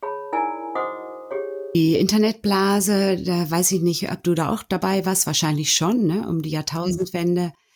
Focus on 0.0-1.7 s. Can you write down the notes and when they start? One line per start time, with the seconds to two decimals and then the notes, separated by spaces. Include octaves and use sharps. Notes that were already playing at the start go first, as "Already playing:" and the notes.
0.03 G#4 C#5 A5 B5
0.32 D#4 E4 A#4 D5 G#5 A#5
0.75 F#4 C5 D#5 F#5 D6 D#6
1.31 G4 G#4 C#5